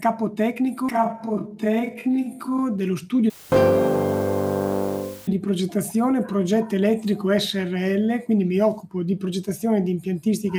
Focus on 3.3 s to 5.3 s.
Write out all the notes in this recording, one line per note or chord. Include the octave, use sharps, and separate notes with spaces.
G1 G2 F3 A3 C4 G4 C5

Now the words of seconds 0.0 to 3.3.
capotecnico, capotecnico dello studio